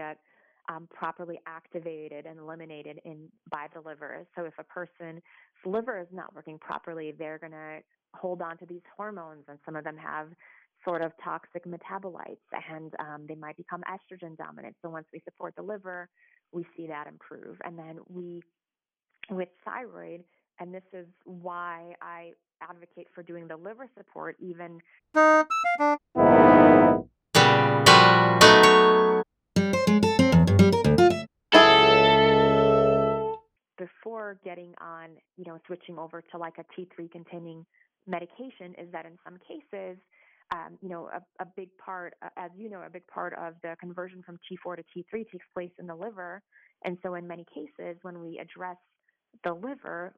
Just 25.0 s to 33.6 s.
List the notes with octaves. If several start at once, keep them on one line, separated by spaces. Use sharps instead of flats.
D#4
E6
F5
D4
A#1 G#2 D#3 B3 D#4 E4
A#2 C#3 G3 B3
A#2 F3 G3 F#4 B4
F#3 A3 B3 D#4
C#5
G3
C5
G#3
A4
C4
E2
G2
G3
A#4
D2
F4
E5
C#2 F#3 E4 G#4 A4 E5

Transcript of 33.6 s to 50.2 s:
before getting on, you know, switching over to like a T3 containing medication is that in some cases, um, you know, a, a big part, as you know, a big part of the conversion from T4 to T3 takes place in the liver. And so, in many cases, when we address the liver,